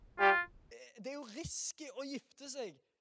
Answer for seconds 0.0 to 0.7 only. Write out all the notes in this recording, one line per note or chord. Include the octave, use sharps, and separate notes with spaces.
G3 F4 G4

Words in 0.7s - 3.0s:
det er jo risky å gifte seg